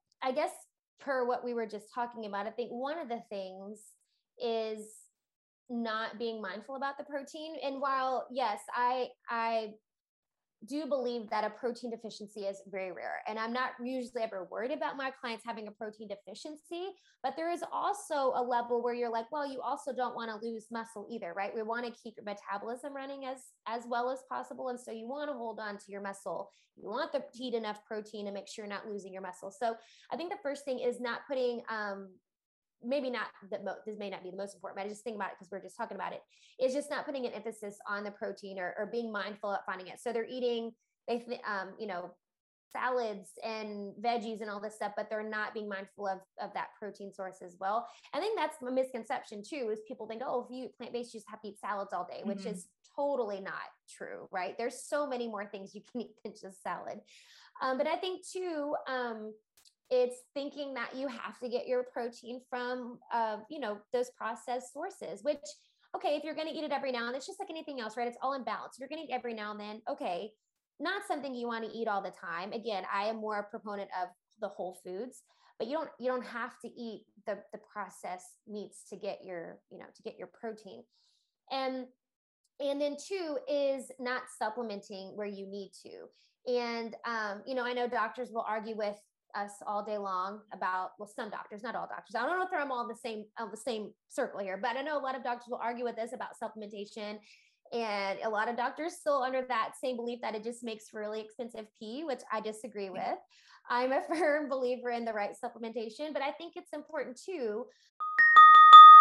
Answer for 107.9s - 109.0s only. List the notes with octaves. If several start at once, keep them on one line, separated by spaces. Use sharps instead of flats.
D#6
A#6
D#6
D#6
D#6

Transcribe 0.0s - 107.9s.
i guess per what we were just talking about, I think one of the things is not being mindful about the protein. And while yes, I I do believe that a protein deficiency is very rare. And I'm not usually ever worried about my clients having a protein deficiency, but there is also a level where you're like, well, you also don't want to lose muscle either, right? We want to keep your metabolism running as as well as possible. And so you want to hold on to your muscle. You want to eat enough protein to make sure you're not losing your muscle. So I think the first thing is not putting um, maybe not that mo- this may not be the most important, but I just think about it because we're just talking about it. Is just not putting an emphasis on the protein or, or being mindful of finding it. So they're eating, they, th- um, you know, salads and veggies and all this stuff, but they're not being mindful of, of that protein source as well. I think that's a misconception too, is people think, oh, if you eat plant-based, you just have to eat salads all day, which mm-hmm. is totally not true, right? There's so many more things you can eat than just salad. Um, but I think too, um, it's thinking that you have to get your protein from uh, you know those processed sources which okay if you're going to eat it every now and then it's just like anything else right? It's all in balance. If you're going to eat every now and then okay not something you want to eat all the time. Again i am more a proponent of the whole foods but you don't you don't have to eat the the processed meats to get your you know to get your protein. And and then two is not supplementing where you need to. And um, you know i know doctors will argue with us all day long about well some doctors not all doctors. I don't know if they're all in the same on the same circle here but i know a lot of doctors will argue with us about supplementation and a lot of doctors still under that same belief that it just makes really expensive pee which i disagree with. I'm a firm believer in the right supplementation but i think it's important too